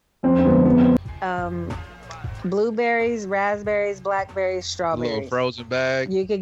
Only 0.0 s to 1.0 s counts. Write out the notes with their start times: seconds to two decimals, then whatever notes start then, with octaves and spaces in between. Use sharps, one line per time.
0.23 F2 C4
0.39 C4
0.45 D3 F3 G#3 B3
0.65 F2 B3
0.80 C4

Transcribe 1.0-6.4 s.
um, blueberries, raspberries, blackberries, strawberries. Little frozen bag. You could